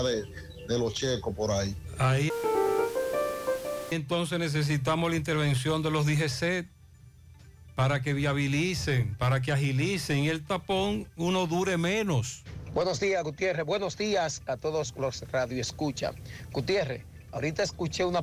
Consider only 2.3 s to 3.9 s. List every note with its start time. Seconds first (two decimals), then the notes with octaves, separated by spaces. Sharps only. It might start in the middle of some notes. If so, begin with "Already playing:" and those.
Already playing: A#4
2.44 A4
2.55 G4
2.66 A4
2.78 A#4
2.95 C5
3.13 D5
3.47 C5
3.65 D5